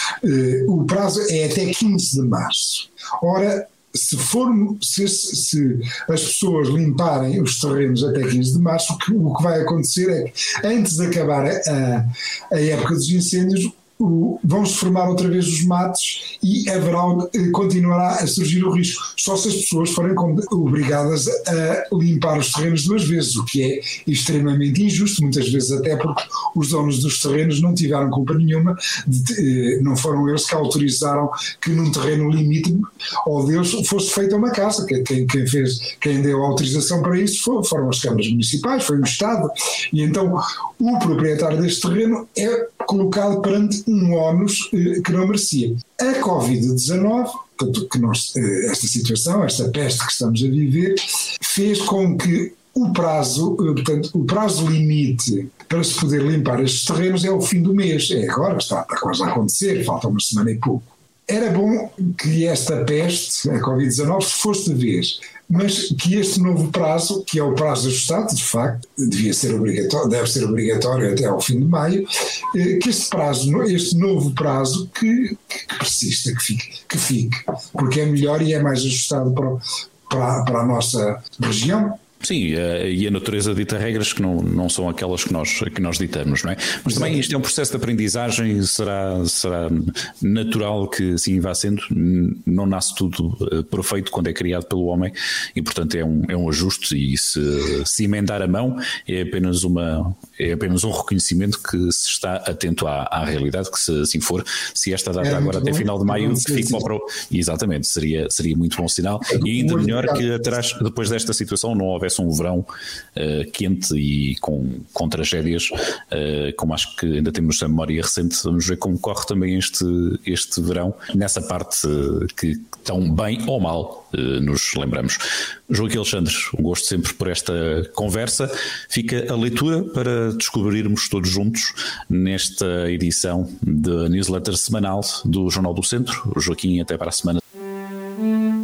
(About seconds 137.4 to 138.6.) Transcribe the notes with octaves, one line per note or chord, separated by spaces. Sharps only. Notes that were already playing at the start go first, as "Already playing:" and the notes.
G3
A3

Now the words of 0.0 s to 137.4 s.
eh, o prazo é até 15 de março. Ora, se, for, se, se, as pessoas limparem os terrenos até 15 de março, o que, o que vai acontecer é que antes de acabar a, a época dos incêndios, vão-se formar outra vez os matos e haverá, eh, continuará a surgir o risco. Só se as pessoas forem obrigadas a limpar os terrenos duas vezes, o que é extremamente injusto, muitas vezes até porque os donos dos terrenos não tiveram culpa nenhuma, de, eh, não foram eles que autorizaram que num terreno limite ou deles fosse feita uma casa. Quem, quem fez, quem deu a autorização para isso foram as câmaras municipais, foi o Estado. E então o proprietário deste terreno é colocado perante um ónus que não merecia. A Covid-19 que nós, esta situação, esta peste que estamos a viver, fez com que o prazo, portanto, o prazo limite para se poder limpar estes terrenos é o fim do mês, é agora, está, está quase a acontecer, falta uma semana e pouco. Era bom que esta peste, a Covid-19, fosse de vez, mas que este novo prazo, que é o prazo ajustado, de facto, devia ser obrigatório, deve ser obrigatório até ao fim de maio, eh, que este prazo, este novo prazo, que, que persista, que fique, que fique, porque é melhor e é mais ajustado para, para, para a nossa região. Sim, e a natureza dita regras que não, não são aquelas que nós, que nós ditamos, não é? Mas também isto é um processo de aprendizagem, será, será natural que assim vá sendo, não nasce tudo eh, perfeito quando é criado pelo homem e portanto é um, é um ajuste e se, se emendar a mão é apenas, uma, é apenas um reconhecimento que se está atento à, à realidade, que se assim for, se esta data é agora até final de maio fique para o... Exatamente, seria, seria muito bom sinal. E ainda melhor que atrás, depois desta situação não houvesse um verão uh, quente e com, com tragédias, uh, como acho que ainda temos a memória recente, vamos ver como corre também este, este verão, nessa parte uh, que tão bem ou mal nos lembramos. Joaquim Alexandre, um gosto sempre por esta conversa. Fica a leitura para descobrirmos todos juntos nesta edição da newsletter semanal do Jornal do Centro. Joaquim, até para a semana.